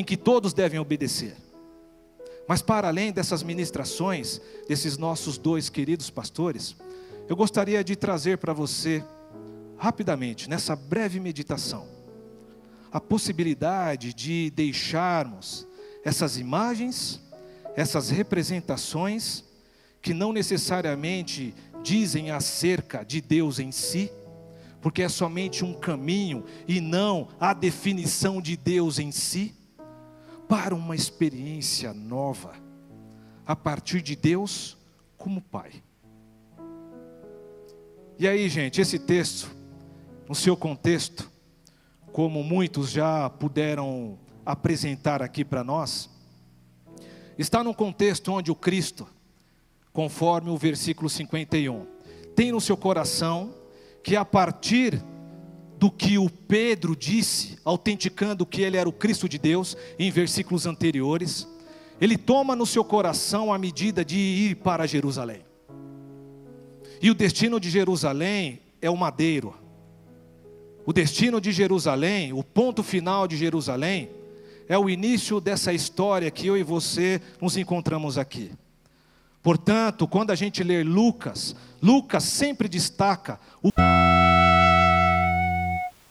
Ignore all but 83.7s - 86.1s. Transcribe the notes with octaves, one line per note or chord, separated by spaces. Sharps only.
F2 E5 F#5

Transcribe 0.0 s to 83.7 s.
que todos devem obedecer. Mas para além dessas ministrações, desses nossos dois queridos pastores, eu gostaria de trazer para você, rapidamente, nessa breve meditação, a possibilidade de deixarmos essas imagens, essas representações, que não necessariamente dizem acerca de Deus em si, porque é somente um caminho e não a definição de Deus em si para uma experiência nova, a partir de Deus como Pai. E aí, gente, esse texto, no seu contexto, como muitos já puderam apresentar aqui para nós, está num contexto onde o Cristo, conforme o versículo 51, tem no seu coração que a partir do que o Pedro disse, autenticando que ele era o Cristo de Deus, em versículos anteriores, ele toma no seu coração a medida de ir para Jerusalém. E o destino de Jerusalém é o madeiro. O destino de Jerusalém, o ponto final de Jerusalém, é o início dessa história que eu e você nos encontramos aqui. Portanto, quando a gente lê Lucas, Lucas sempre destaca o